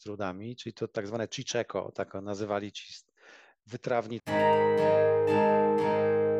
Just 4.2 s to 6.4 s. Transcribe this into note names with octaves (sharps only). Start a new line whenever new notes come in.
G#2 D#3 G#3 C4 B5
A#5
B5
G#2 D#3 G#3 C4
G#2 D#3 G#3 C4 A5
G#2 D#3 G#3 C4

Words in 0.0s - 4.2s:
trudami, czyli to tak zwane chicheko, tak nazywali ci wytrawni